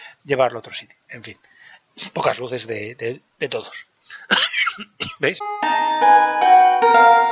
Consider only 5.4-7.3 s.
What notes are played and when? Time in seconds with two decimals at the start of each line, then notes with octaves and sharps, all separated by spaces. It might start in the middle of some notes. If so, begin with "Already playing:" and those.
Already playing: G#4
5.62 D#4 A5
6.01 B4 G#5
6.41 F#4 G5
6.82 A#4
6.94 F5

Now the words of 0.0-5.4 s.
llevarlo a otro sitio. En fin pocas luces de, de, todos. ¿Veis?